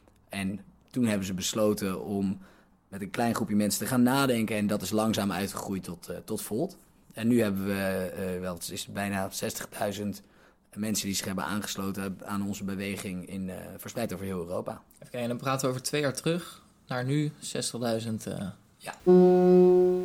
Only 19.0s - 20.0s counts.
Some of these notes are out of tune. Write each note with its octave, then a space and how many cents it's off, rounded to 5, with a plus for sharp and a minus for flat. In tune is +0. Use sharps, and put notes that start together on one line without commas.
F#3 -35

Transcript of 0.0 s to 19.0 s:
En toen hebben ze besloten om met een klein groepje mensen te gaan nadenken. En dat is langzaam uitgegroeid tot, tot Volt. En nu hebben we wel, het is bijna 60.000 mensen die zich hebben aangesloten aan onze beweging in, eh, verspreid over heel Europa. Even kijken, en dan praten we over twee jaar terug naar nu 60.000 eh, Ja.